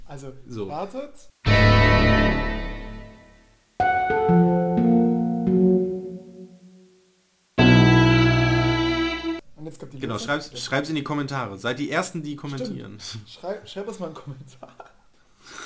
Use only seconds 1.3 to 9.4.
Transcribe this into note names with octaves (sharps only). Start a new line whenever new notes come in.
D1 G#2 A3 B4 D#5
F#5
A4
F3
A#3
F#3
B1 E4